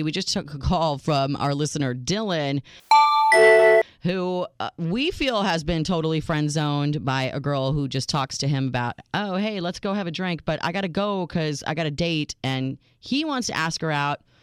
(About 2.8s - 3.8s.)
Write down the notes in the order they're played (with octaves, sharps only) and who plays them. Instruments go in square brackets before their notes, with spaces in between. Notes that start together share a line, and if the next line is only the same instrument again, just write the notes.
[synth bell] A5 [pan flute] D6
[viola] F#4 A4 [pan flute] E5 [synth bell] B6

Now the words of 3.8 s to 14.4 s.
who uh, we feel has been totally friend zoned by a girl who just talks to him about, oh, hey, let's go have a drink, but I got to go because I got a date. And he wants to ask her out.